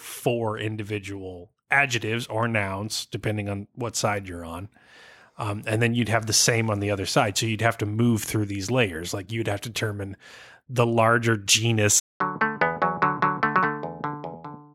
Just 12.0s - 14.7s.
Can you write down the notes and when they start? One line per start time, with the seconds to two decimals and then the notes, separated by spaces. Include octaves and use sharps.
12.20 D3 F#3
12.41 D3 A3
12.61 E2 B3
12.82 E2 F#3
13.02 D3 F#3
13.22 D3 F#3
13.43 D3 A3
13.56 F#3
13.63 D3 A3
13.83 E2
14.04 D3
14.24 E2
14.44 D3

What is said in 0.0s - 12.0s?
four individual adjectives or nouns, depending on what side you're on. Um, and then you'd have the same on the other side. So you'd have to move through these layers. Like you'd have to determine the larger genus